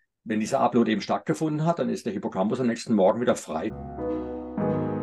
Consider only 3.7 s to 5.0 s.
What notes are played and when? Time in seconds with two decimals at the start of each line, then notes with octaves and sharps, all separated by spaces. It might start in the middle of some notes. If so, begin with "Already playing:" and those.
Already playing: C#2 B2 F#3
3.98 B2 B3 D#4 F#4
4.58 G#2 D#3 F#3 B3 G#4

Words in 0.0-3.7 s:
wenn dieser Upload eben stattgefunden hat, dann ist der Hippocampus am nächsten Morgen wieder frei